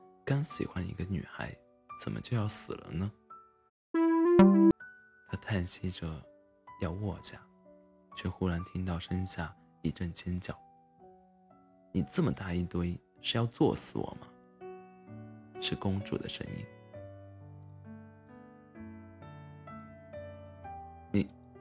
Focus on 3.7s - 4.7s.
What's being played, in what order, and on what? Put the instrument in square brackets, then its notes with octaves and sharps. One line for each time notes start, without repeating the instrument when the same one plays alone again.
[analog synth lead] E4
F4
[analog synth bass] G3
[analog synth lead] E4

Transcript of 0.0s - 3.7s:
刚喜欢一个女孩，怎么就要死了呢？